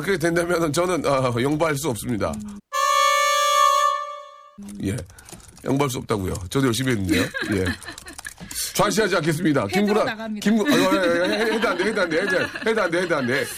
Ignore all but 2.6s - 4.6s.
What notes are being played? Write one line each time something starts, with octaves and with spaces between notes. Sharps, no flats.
C#5 D5 C#6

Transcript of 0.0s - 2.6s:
그렇게 된다면 저는, 아, 영부할 수 없습니다.